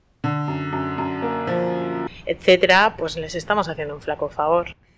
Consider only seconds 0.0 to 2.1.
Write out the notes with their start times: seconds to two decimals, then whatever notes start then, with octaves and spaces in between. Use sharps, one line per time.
0.24 D3
0.48 F#2
0.73 F#2
0.98 F#2
1.22 A#3
1.47 F3